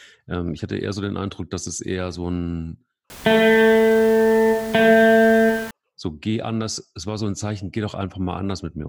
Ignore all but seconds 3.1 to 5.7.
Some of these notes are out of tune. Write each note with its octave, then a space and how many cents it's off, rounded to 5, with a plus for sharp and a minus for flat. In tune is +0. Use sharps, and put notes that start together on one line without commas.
A3 +20
A3 +30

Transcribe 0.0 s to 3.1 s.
Ähm, ich hatte eher so den Eindruck, dass es eher so ein,